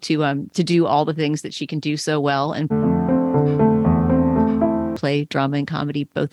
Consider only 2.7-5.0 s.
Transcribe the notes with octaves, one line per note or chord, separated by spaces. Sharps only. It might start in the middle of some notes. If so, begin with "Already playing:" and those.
Already playing: D3 A3
F2
C4
D3
A3
E2
C4
A3
E4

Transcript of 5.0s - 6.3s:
play drama and comedy both